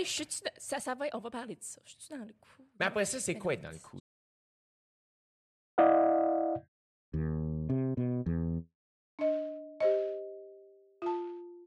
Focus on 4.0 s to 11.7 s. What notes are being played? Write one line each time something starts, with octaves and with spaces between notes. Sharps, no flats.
E4 D5 D#5 F5 F#5
D#2
C3
B2
E2
D4 D#5
G4 C5 D#5
F4 A5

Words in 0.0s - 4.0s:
Hey, je ça, ça va, on va parler de ça. Je suis dans le coup? mais après ça, c'est quoi être dans le coup?